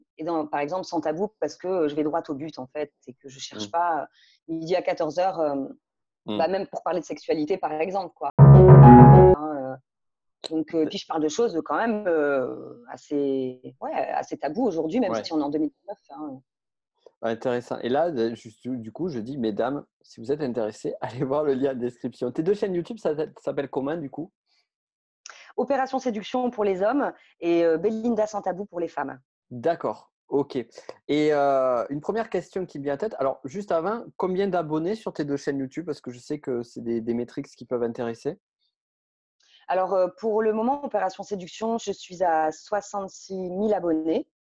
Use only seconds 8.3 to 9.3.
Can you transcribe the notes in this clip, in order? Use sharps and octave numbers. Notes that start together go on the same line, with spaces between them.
C#2
F#3
C#2
B2 G#5
C#2
F#3